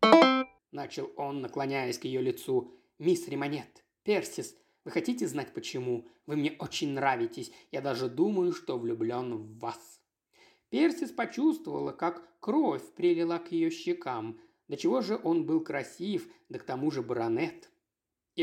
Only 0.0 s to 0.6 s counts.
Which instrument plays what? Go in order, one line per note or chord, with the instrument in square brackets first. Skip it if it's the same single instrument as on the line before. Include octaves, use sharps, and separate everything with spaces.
[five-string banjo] A3
E4
C4